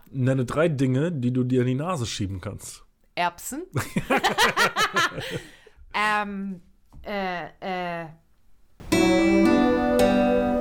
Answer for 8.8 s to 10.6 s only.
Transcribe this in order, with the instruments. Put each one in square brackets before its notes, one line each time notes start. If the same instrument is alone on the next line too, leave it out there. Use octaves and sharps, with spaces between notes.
[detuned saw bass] F#3 [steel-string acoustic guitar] E4
[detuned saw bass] G3
[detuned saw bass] B3 [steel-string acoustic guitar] D4
[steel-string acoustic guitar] G3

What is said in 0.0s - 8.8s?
Nenne drei Dinge, die du dir in die Nase schieben kannst. Erbsen. ähm, äh, äh,